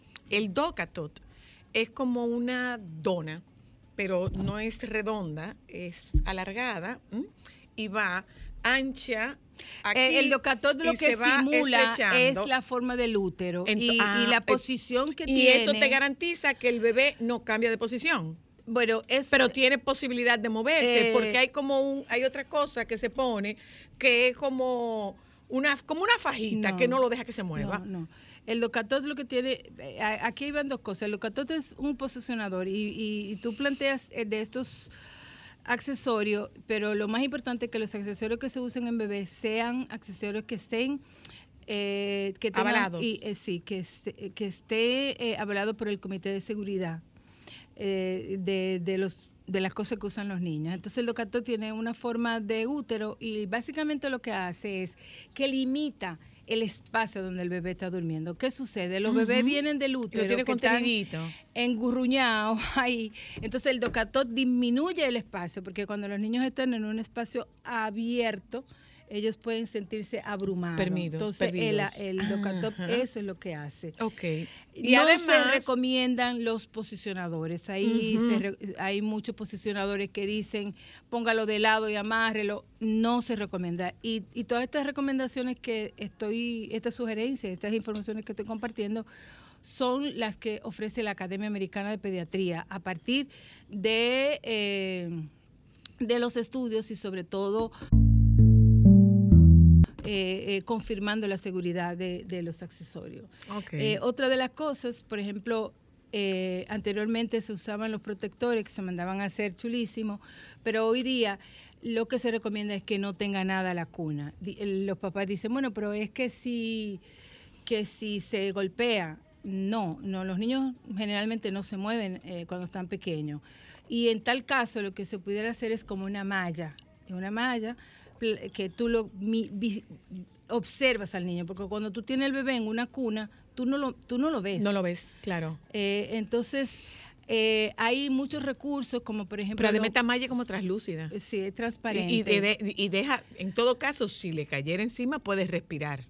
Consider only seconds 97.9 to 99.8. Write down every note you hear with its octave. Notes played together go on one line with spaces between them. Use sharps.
A1
A2
G3
E2